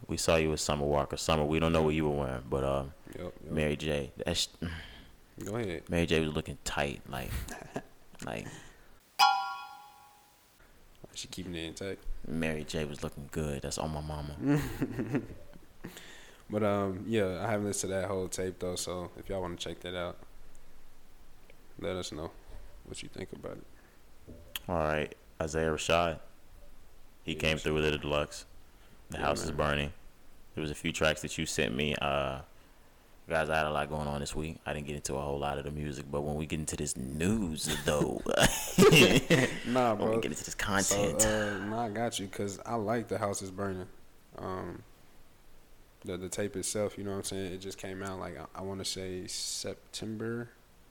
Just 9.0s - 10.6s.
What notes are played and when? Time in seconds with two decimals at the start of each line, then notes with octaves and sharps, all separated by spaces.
9.19 G5 G#5 B5 C#6 F6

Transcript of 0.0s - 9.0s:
We saw you with Summer Walker. Summer. We don't know what you were wearing, but uh, Yep. yep. Mary J. That sh- Go ahead. Mary J. was looking tight. Like, like